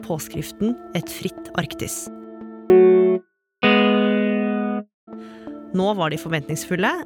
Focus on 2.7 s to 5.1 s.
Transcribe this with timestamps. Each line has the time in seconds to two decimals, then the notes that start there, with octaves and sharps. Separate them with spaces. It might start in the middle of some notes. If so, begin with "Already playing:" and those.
Already playing: F#3 A3 F#4
3.63 G#3 B3